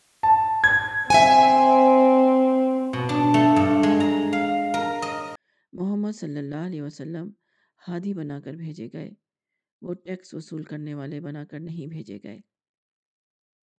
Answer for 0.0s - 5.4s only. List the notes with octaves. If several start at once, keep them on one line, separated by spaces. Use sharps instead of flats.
A5
G#6
C4 E5 F#5 G#5
B2
D4
A3
G2
G#3
A#5
F5
A#4
D#5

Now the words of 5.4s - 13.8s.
محمد صلی اللہ علیہ وسلم ہادی بنا کر بھیجے گئے۔ وہ ٹیکس وصول کرنے والے بنا کر نہیں بھیجے گئے۔